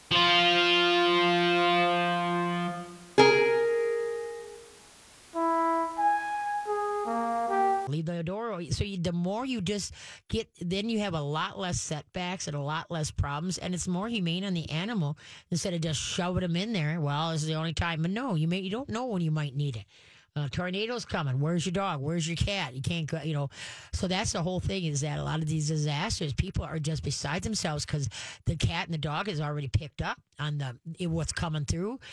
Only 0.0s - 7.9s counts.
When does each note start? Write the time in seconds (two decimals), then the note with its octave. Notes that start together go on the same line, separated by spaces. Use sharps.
0.11 F3 F4
3.18 G#4 A#4
5.35 E4
5.98 G#5
6.67 G#4
7.06 A#3
7.49 G4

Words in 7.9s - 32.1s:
Leave the door. o- So you, the more you just get, then you have a lot less setbacks and a lot less problems, and it's more humane on the animal instead of just shoving them in there. Well, this is the only time. But no, you may you don't know when you might need it. Uh, tornadoes coming. Where's your dog? Where's your cat? You can't go, you know. So that's the whole thing is that a lot of these disasters, people are just beside themselves because the cat and the dog is already picked up on the it- what's coming through